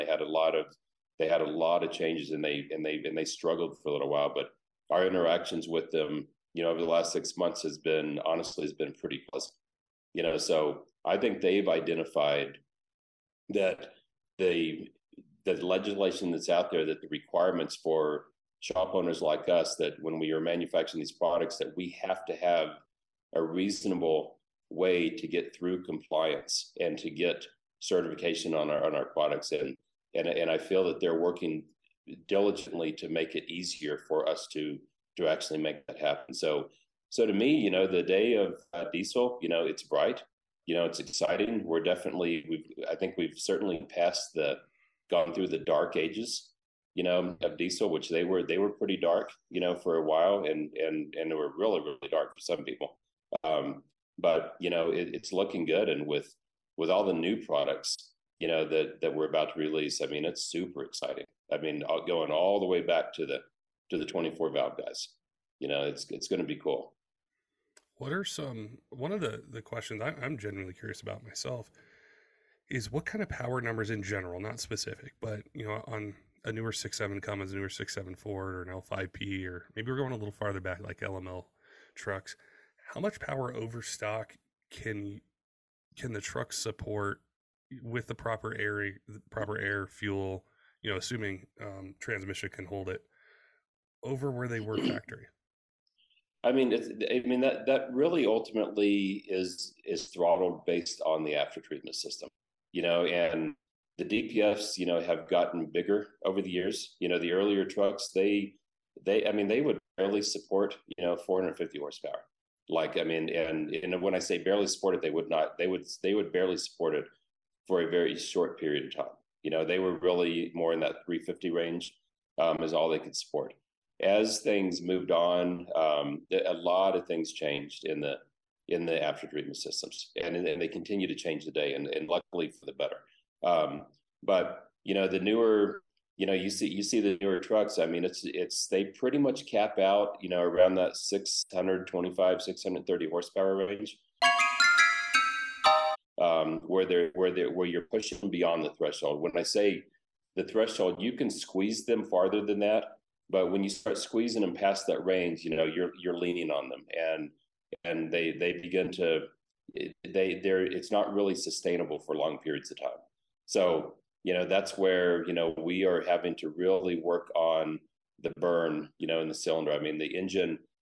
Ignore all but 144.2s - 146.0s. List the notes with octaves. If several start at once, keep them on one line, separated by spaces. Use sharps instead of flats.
F5 B5 C#6 G#6 C#7 F7
D#6 C7 D7 D#7
F6 A6 C7
E6 G#6 B6 C7 D7
E6 G6 C#7 D#7 F7
D#5 G5 A#5 C6 D#6 E6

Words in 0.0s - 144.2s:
They had a lot of they had a lot of changes and they and they and they struggled for a little while but our interactions with them you know over the last six months has been honestly has been pretty pleasant. You know so i think they've identified that the the legislation that's out there that the requirements for shop owners like us that when we are manufacturing these products that we have to have a reasonable way to get through compliance and to get certification on our on our products and and and I feel that they're working diligently to make it easier for us to to actually make that happen. So so to me, you know, the day of uh, diesel, you know, it's bright, you know, it's exciting. We're definitely we've I think we've certainly passed the gone through the dark ages, you know, of diesel, which they were they were pretty dark, you know, for a while, and and and they were really really dark for some people. Um, but you know it, it's looking good. And with with all the new products you know that that we're about to release i mean it's super exciting. I mean going all the way back to the to the 24 valve guys you know it's it's going to be cool. What are some one of the the questions I, i'm genuinely curious about myself is what kind of power numbers in general not specific but you know on a newer 6.7 Cummins, a newer 6.7 Ford, or an L5P, or maybe we're going a little farther back, like LML trucks how much power overstock can can the truck support with the proper air proper air fuel you know assuming um, transmission can hold it over where they were factory? I mean it's, i mean that that really ultimately is is throttled based on the after treatment system you know and the dpfs you know have gotten bigger over the years. You know the earlier trucks they they i mean they would barely support you know 450 horsepower like I mean, and and when I say barely support it, they would not. They would they would barely support it for a very short period of time. You know, they were really more in that 350 range um, is all they could support. As things moved on, um, a lot of things changed in the in the after treatment systems, and and they continue to change today, and and luckily for the better. Um, but you know, the newer you know, you see you see the newer trucks. I mean, it's it's they pretty much cap out, you know, around that 625, 630 horsepower range,